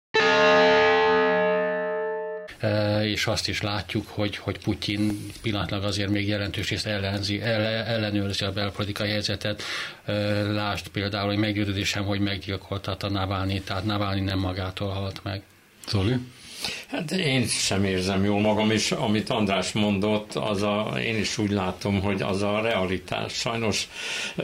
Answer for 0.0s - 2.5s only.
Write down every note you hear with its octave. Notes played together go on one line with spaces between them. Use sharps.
A4 D#5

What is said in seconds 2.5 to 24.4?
és azt is látjuk, hogy, hogy Putyin pillanatlag azért még jelentős részt ellenzi, ellen, ellenőrzi a belpolitikai helyzetet. Lásd például, hogy meggyőződésem, hogy meggyilkoltatta Navalnyi, tehát Navalnyi nem magától halt meg. Zoli? Hát én sem érzem jól magam, és amit András mondott, az a, én is úgy látom, hogy az a realitás. Sajnos